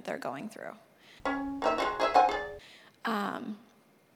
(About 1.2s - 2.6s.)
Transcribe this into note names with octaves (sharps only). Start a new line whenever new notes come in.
C#4
A#3 D#4 E5
G#3 F4 F#4
G#4 D#5 E5
C4 F#5 G#5
G#4 D5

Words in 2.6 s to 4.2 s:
Um,